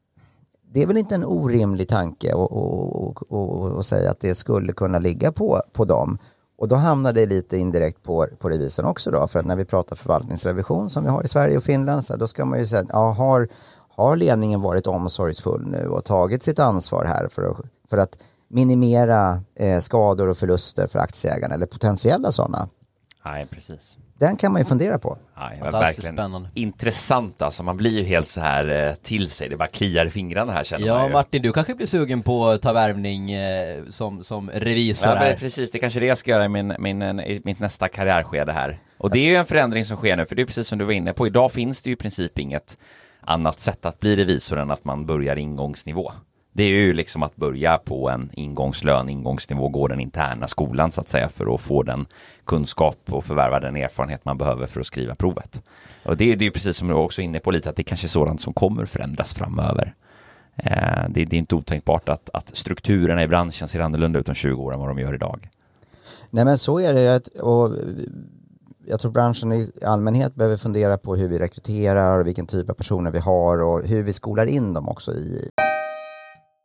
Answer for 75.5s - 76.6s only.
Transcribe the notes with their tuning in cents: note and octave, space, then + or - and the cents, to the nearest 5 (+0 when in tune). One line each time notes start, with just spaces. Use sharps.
D#5 +0 G5 -20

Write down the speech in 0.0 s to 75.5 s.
Det är väl inte en orimlig tanke att säga att det skulle kunna ligga på, på dem. Och då hamnar det lite indirekt på, på revisorn också då, för att när vi pratar förvaltningsrevision som vi har i Sverige och Finland, så då ska man ju säga, ja, har, har ledningen varit omsorgsfull nu och tagit sitt ansvar här för att, för att minimera eh, skador och förluster för aktieägarna eller potentiella sådana? Nej, precis. Den kan man ju fundera på. Ja, det var verkligen spännande. intressant alltså. Man blir ju helt så här eh, till sig. Det bara kliar i fingrarna här känner ja, man ju. Martin, du kanske blir sugen på att ta värvning eh, som, som revisor ja, här. precis. Det kanske är det jag ska göra i, min, min, i mitt nästa karriärskede här. Och det är ju en förändring som sker nu, för det är precis som du var inne på, idag finns det ju i princip inget annat sätt att bli revisor än att man börjar ingångsnivå. Det är ju liksom att börja på en ingångslön, ingångsnivå, gå den interna skolan så att säga för att få den kunskap och förvärva den erfarenhet man behöver för att skriva provet. Och det, det är ju precis som du också är inne på lite att det kanske är sådant som kommer förändras framöver. Eh, det, det, är inte otänkbart att, att strukturerna i branschen ser annorlunda ut om 20 år än vad de gör idag. Nej men så är det och jag tror branschen i allmänhet behöver fundera på hur vi rekryterar och vilken typ av personer vi har och hur vi skolar in dem också i,